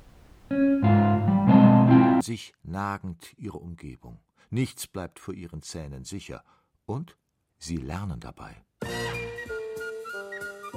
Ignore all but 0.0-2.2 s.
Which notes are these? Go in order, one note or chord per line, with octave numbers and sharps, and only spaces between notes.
C#4
G#2 F4
G3
B2 G#3 C4 C#5 D#5 A5
C4 E4 F4 G5